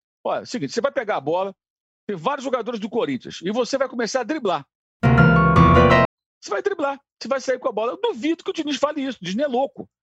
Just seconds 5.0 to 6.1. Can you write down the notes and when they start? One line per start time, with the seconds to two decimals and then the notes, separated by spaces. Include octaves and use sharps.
5.03 D2 C3 A#3
5.17 C#2 E3 F6 A6
5.36 C#6
5.56 F1 E2 C#6 D6
5.74 A#3 F4 B4 D5 G5
5.90 C5 D#5 E5 A#5 C6 E6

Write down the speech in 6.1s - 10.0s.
Você vai driblar, você vai sair com a bola. Eu duvido que o Diniz fale isso, o Diniz é louco.